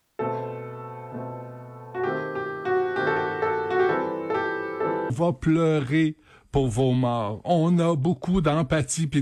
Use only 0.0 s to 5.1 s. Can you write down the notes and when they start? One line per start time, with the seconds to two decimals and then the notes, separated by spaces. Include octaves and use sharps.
0.19 B2 A3 C4 A4
1.12 B2 A3 C4
1.95 F#4
2.04 D#3 A3 C4 G4
2.35 G4
2.65 F#4
2.96 D#3 A3 C4 G4
3.07 A4
3.16 G4
3.42 A4
3.70 F#4
3.79 G4
3.89 E3 G3 C4 A4
4.30 A4
4.34 G4
4.80 E3 G3 C4 A4